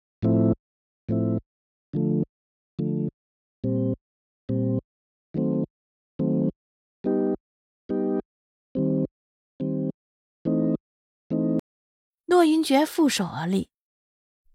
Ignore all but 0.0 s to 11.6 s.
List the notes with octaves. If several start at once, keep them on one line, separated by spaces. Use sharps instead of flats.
A2 F3 A3 C4 E4
A2 F3 A3 C4 E4
D3 F3 A3
D3 F3 A3
A#2 G3 C4
A#2 G3 C4
D#3 F#3 A3 C4
D#3 F#3 A3 C4
G3 B3 D#4 G4
G3 B3 D#4 G4
D#3 G3 C4
D#3 G3 C4
E3 A3 C4 D#4
E3 A3 C4 D#4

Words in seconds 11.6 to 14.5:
骆云珏负手而立。